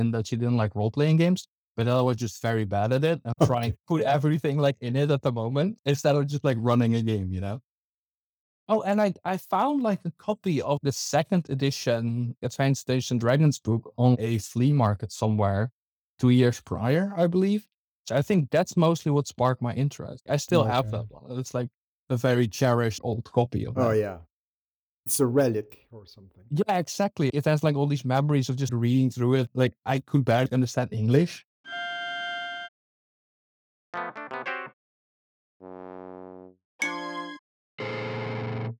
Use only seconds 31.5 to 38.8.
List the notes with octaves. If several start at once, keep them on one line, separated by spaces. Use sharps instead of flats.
F5 G6
F3 A3 B3
A3 D4
C3 B3
C4 F#4 G4 C5 C#5
F#2
F3 D4 C6 G#6 C#7
A#2 G#4 A4 C5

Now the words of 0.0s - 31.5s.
in that she didn't like role playing games, but I was just very bad at it and oh. trying to put everything like in it at the moment instead of just like running a game, you know? Oh, and I, I found like a copy of the second edition Advanced and Dragons book on a flea market somewhere two years prior, I believe. I think that's mostly what sparked my interest. I still okay. have that one. It's like a very cherished old copy of oh, that. Oh yeah. It's a relic or something. Yeah, exactly. It has like all these memories of just reading through it. Like I could barely understand English.